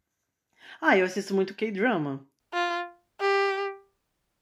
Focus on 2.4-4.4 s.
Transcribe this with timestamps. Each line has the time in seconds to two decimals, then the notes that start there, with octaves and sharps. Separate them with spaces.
2.54 F4
3.21 G4